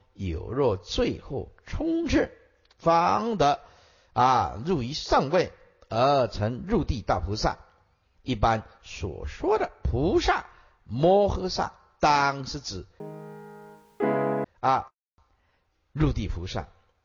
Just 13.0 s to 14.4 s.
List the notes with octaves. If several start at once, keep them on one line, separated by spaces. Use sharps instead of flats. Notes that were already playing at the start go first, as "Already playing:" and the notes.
Already playing: D#3 G#3 G#4
C#3 G#3 B3 E4 G#4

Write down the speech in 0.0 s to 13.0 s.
有若最后冲至，方得啊入于上位而成入地大菩萨。一般所说的菩萨摩诃萨，当是指